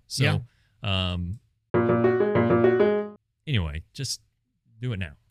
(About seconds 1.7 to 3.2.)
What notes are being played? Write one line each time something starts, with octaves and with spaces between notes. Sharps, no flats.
A#2
A#2
F#4
G#3
A#2
A#2
F#4
G#3